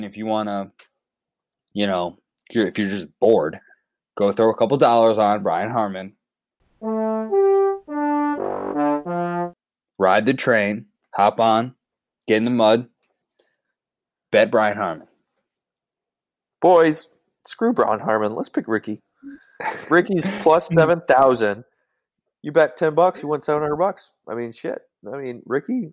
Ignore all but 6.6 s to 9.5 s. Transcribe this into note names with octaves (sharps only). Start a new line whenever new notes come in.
A3
G4
D4
G1
D3
F3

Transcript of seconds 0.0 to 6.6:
if you want to, you know, if you're, if you're just bored, go throw a couple dollars on Brian Harman,